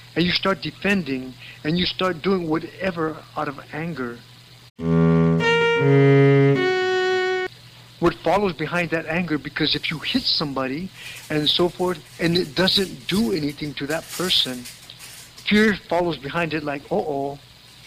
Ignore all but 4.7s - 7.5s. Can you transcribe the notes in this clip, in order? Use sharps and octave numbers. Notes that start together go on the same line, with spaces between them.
E2
A#4
C#3
F#4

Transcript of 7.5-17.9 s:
what follows behind that anger because if you hit somebody and so forth and it doesn't do anything to that person fear follows behind it like oh